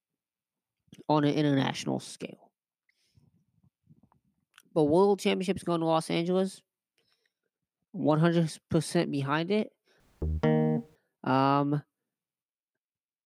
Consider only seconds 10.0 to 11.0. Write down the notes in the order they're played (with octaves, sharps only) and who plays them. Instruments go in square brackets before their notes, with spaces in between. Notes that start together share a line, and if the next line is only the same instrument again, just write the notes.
[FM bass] D#2
[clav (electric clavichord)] D#3 [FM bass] A#3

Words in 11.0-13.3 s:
Um,